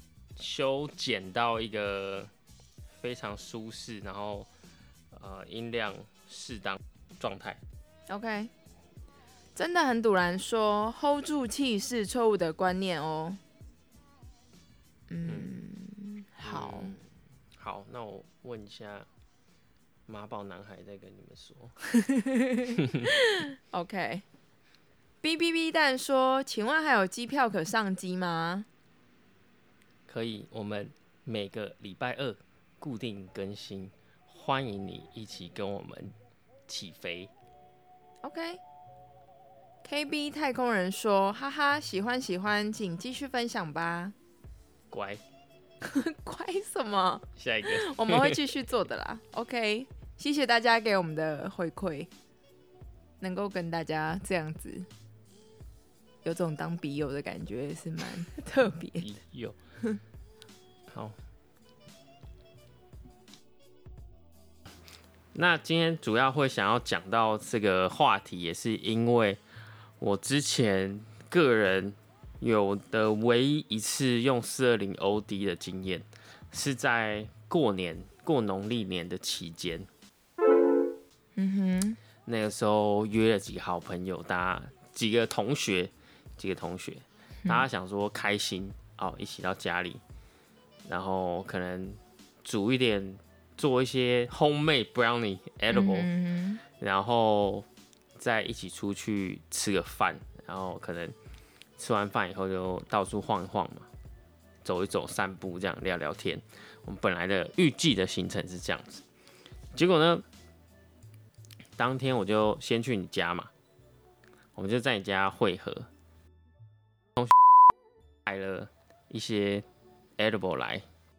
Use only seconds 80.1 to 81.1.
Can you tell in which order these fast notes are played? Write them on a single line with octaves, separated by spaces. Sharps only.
F4 A4 C5 C#4 B4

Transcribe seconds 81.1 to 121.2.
嗯哼，那个时候约了几个好朋友，大家几个同学，几个同学，大家想说开心哦，一起到家里，然后可能煮一点，做一些 homemade brownie edible，、嗯然后 再一起出去吃个饭，然后可能吃完饭以后就到处晃一晃嘛，走一走、散步，这样聊聊天。我们本来的预计的行程是这样子，结果呢，当天我就先去你家嘛，我们就在你家汇合，同学买了一些 edible 来。